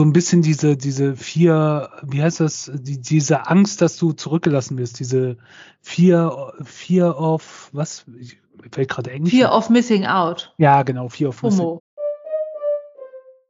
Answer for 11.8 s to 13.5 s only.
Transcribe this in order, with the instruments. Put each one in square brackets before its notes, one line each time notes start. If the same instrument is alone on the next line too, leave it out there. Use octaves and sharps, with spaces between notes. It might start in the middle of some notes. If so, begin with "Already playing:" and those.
[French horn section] D5
D#5
D5
C5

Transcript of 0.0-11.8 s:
so ein bisschen diese, diese vier, wie heißt das, die, diese Angst, dass du zurückgelassen wirst, diese vier, vier of, was, ich, fällt gerade Englisch. Fear of Missing Out. Ja, genau, Fear of FOMO.